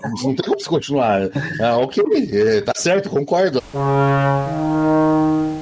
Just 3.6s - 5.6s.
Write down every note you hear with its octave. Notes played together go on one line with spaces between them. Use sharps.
C#3
D#3